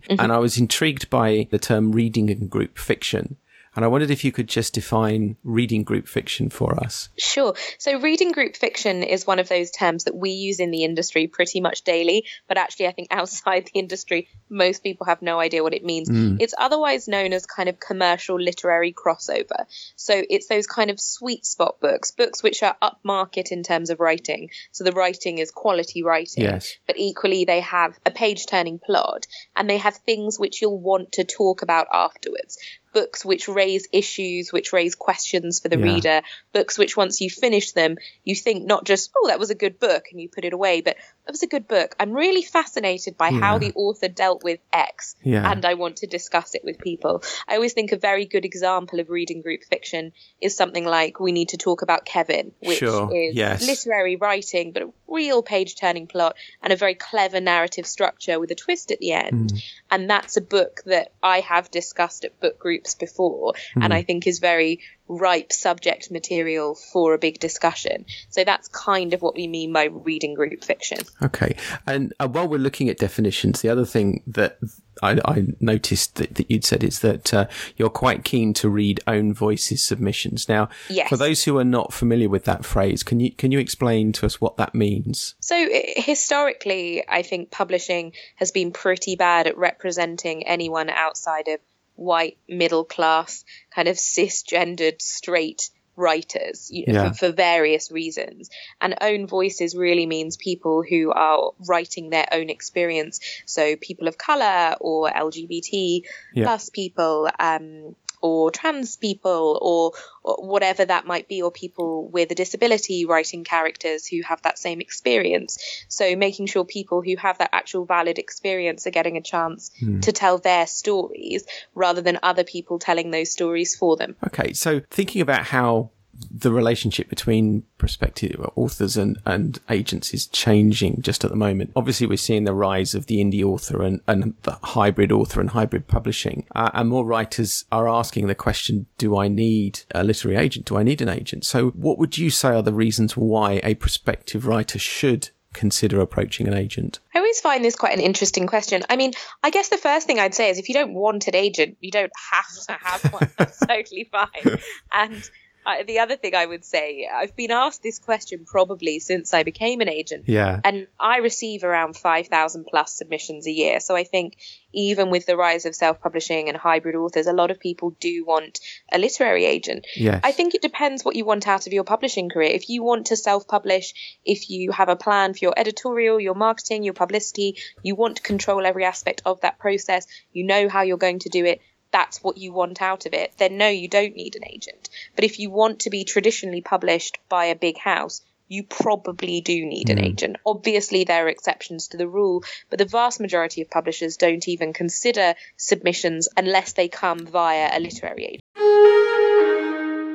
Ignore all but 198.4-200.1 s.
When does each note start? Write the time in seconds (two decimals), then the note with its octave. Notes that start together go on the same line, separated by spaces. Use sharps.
198.57 G#4
198.85 A#4
199.13 G#4
199.41 D#4